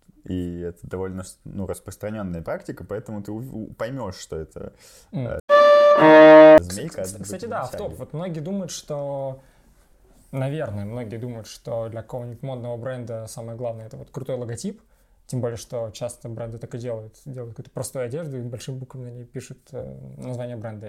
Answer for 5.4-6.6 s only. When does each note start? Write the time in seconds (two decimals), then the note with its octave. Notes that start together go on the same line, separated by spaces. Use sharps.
5.51 D5
5.98 D#3